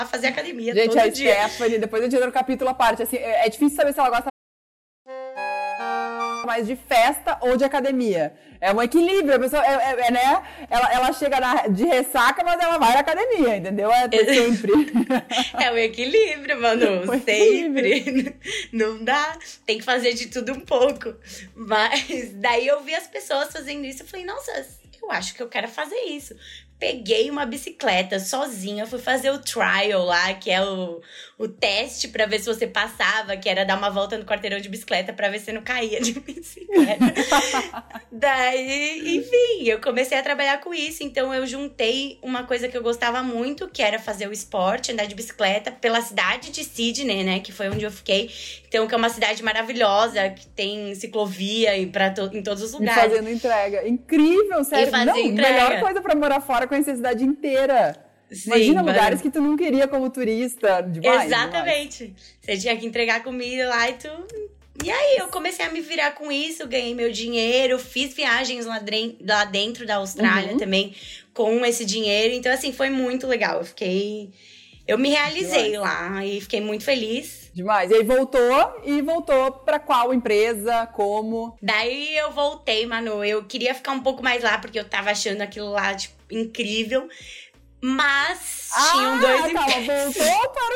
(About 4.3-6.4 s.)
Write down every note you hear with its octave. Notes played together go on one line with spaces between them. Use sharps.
C4
G3 G#5
A#3 G5
D6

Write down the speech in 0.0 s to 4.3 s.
fazer academia Gente, todo a dia. Stephanie, depois eu te no capítulo à parte, assim, é, é difícil saber se ela gosta